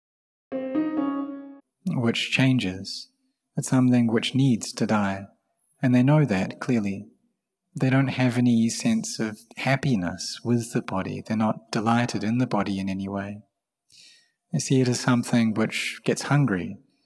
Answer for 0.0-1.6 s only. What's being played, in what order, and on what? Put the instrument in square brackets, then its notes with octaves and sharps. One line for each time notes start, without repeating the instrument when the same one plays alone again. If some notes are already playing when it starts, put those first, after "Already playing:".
[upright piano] C4
D#4
C#4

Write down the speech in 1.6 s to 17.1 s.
which changes. It's something which needs to die. And they know that clearly. They don't have any sense of happiness with the body. They're not delighted in the body in any way. They see it as something which gets hungry,